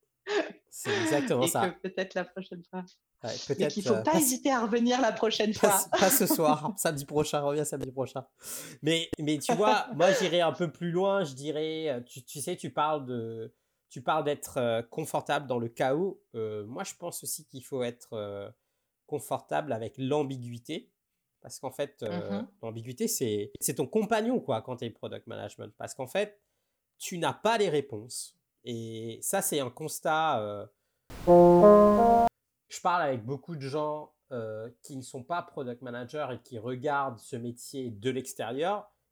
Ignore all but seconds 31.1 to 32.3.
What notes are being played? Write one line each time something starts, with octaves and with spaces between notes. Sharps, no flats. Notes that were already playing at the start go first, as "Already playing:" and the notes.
F3
G#3
A#3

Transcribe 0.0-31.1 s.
c'est exactement et ça. Peut-être la prochaine fois. Ouais, peut-être. qu'il faut euh, pas, hésiter à revenir la prochaine fois. Pas, ce soir, samedi prochain, reviens samedi prochain. Mais, mais tu vois, moi j'irais un peu plus loin. Je dirais, euh, tu, tu sais, tu parles de tu parles d'être euh, confortable dans le chaos. Euh, moi, je pense aussi qu'il faut être euh, confortable avec l'ambiguïté. Parce qu'en fait, mm-hmm. l'ambiguïté, c'est, c'est ton compagnon, quoi, quand tu es product management. Parce qu'en fait, tu n'as pas les réponses. Et ça, c'est un constat.